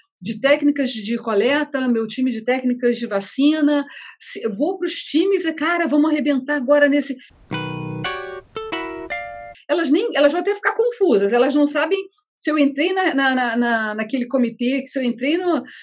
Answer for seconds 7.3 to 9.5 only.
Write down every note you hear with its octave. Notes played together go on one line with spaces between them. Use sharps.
B1 D#3 B4
F#4 G4 C#5 D5 F#5
A4
E4 F#4 A#4 E5 F#5 B5
D5 F5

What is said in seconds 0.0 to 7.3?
de técnicas de coleta, meu time de técnicas de vacina, vou para os times e, cara, vamos arrebentar agora nesse.